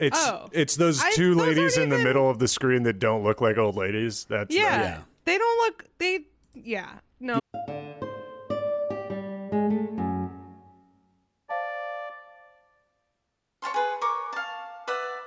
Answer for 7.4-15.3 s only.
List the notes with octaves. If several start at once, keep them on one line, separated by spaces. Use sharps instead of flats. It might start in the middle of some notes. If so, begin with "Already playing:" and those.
F5
D3
C5
D5
G4
G3
G#3
A3
F#2
C5 D5 F5 A5
C#5 F5 A5 C6
G#4 B4
A#4 C#5 C#6 D6
F5 A5
B4 D5 E5 F#5